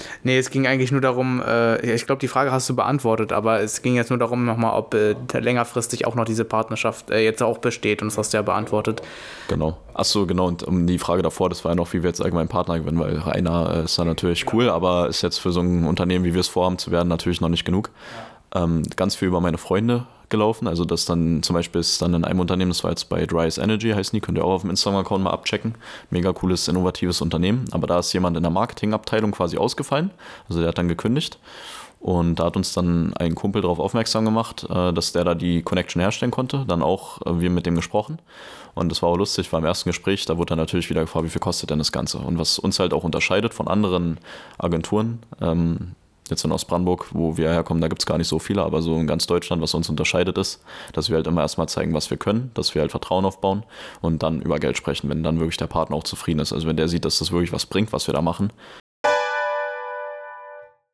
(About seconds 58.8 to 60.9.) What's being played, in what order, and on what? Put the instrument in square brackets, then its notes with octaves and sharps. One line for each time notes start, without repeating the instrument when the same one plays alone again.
[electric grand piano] B4 D5 G#5 A5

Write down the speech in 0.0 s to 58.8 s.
Nee, es ging eigentlich nur darum, äh, ich glaube, die Frage hast du beantwortet, aber es ging jetzt nur darum nochmal, ob äh, längerfristig auch noch diese Partnerschaft äh, jetzt auch besteht und das hast du ja beantwortet. Genau. Achso, genau. Und um die Frage davor, das war ja noch, wie wir jetzt allgemein Partner gewinnen, weil Rainer äh, ist da natürlich cool, aber ist jetzt für so ein Unternehmen, wie wir es vorhaben zu werden, natürlich noch nicht genug. Ähm, ganz viel über meine Freunde gelaufen. Also das dann zum Beispiel ist dann in einem Unternehmen, das war jetzt bei Dry's Energy, heißen die, könnt ihr auch auf dem Instagram-Account mal abchecken. Mega cooles, innovatives Unternehmen. Aber da ist jemand in der Marketingabteilung quasi ausgefallen. Also der hat dann gekündigt. Und da hat uns dann ein Kumpel darauf aufmerksam gemacht, äh, dass der da die Connection herstellen konnte. Dann auch äh, wir mit dem gesprochen. Und das war auch lustig, war im ersten Gespräch, da wurde dann natürlich wieder gefragt, wie viel kostet denn das Ganze? Und was uns halt auch unterscheidet von anderen Agenturen, ähm, jetzt in Ostbrandenburg, wo wir herkommen, da gibt es gar nicht so viele, aber so in ganz Deutschland, was uns unterscheidet, ist, dass wir halt immer erstmal zeigen, was wir können, dass wir halt Vertrauen aufbauen und dann über Geld sprechen, wenn dann wirklich der Partner auch zufrieden ist. Also wenn der sieht, dass das wirklich was bringt, was wir da machen,